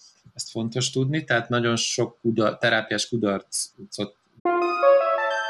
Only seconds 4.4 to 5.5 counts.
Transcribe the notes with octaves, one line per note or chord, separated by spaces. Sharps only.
F4
D#6
C#5
E5
A5
G6